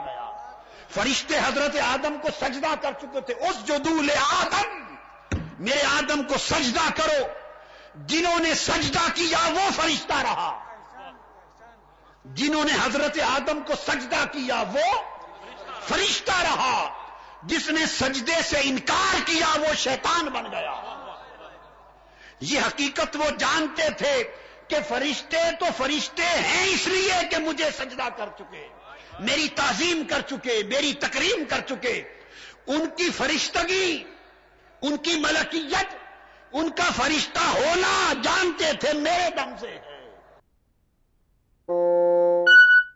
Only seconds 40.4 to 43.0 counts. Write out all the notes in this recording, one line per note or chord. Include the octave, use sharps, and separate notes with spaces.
F3
F#6